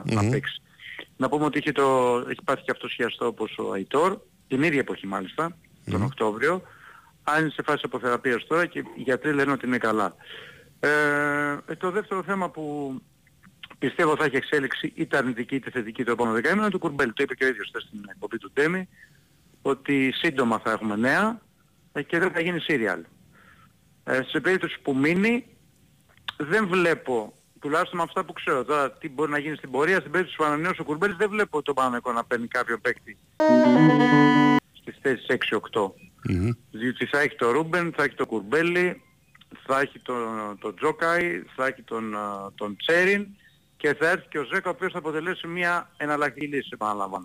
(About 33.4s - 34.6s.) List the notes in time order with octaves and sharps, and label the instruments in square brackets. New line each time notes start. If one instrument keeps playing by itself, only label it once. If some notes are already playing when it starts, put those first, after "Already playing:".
Already playing: [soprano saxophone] D#4
[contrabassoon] B2
[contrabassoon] B2 [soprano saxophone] D4
[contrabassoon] D#3 [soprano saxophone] B3
[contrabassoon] D3 [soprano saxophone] B3
[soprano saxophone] B3
[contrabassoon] D3
D3